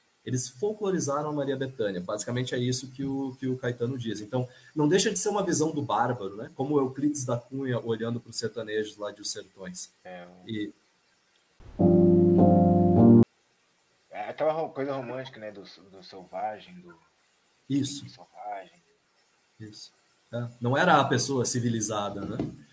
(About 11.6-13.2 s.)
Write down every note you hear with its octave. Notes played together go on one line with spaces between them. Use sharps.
G2 F3 C4 F4
G2 F3 C4 F4
A#2 G3 A#3 D4 F4